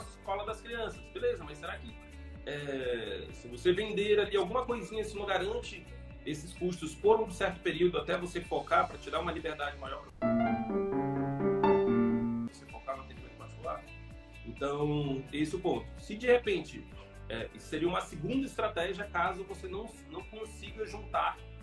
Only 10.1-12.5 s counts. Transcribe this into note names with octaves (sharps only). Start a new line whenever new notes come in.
A#2 E5
F5
A3 G5
G3
C#3
C#3
G3
G3 A5
A#2
A#2